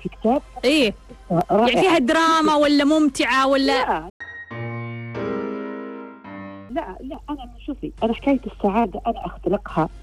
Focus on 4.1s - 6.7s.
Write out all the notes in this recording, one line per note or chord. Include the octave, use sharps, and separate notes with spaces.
A#6
A#2
G3 G#3 C4 E4 A#4 D5
G2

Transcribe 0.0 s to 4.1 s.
في كتاب رائع. يعني فيها دراما ولا ممتعة ولا؟ لا